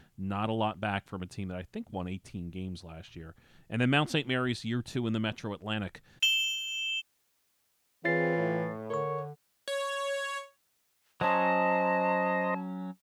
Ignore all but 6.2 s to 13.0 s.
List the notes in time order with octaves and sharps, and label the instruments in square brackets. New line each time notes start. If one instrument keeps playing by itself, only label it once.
[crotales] E7 G7
[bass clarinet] E3 [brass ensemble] C4 G#4 [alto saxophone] F4 [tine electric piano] C#5 A6 C7
[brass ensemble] A2
[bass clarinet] D3 [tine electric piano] A#4 C#6 [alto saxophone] C#5
[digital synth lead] C#5
[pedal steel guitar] F#3 C#4 [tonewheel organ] C5 D#5 A#5 [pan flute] A5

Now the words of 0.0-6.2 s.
Not a lot back from a team that I think won 18 games last year. And then Mount St. Mary's year two in the Metro Atlantic.